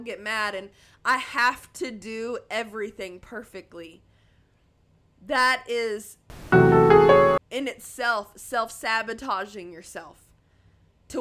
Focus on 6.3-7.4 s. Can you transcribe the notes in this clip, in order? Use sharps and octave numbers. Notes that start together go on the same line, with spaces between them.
E2 C3 F#3 A3 F#4
A4
G#4
C#5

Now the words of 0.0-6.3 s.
get mad, and I have to do everything perfectly. That is